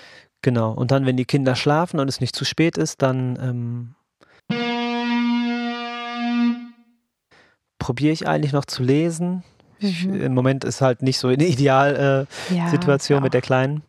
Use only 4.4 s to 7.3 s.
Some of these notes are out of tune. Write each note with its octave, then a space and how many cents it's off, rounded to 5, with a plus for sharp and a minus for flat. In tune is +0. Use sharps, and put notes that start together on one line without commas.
A#3 +40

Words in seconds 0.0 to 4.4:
Genau. Und dann, wenn die Kinder schlafen und es nicht zu spät ist, dann ähm,